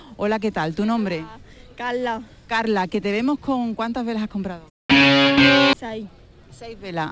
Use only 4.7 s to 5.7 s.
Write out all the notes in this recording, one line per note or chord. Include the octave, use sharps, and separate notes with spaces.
C#3 C#4
C3 C#4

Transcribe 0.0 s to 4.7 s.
Hola, ¿qué tal? ¿Tu nombre? Carla. Carla, que te vemos con cuántas velas has comprado.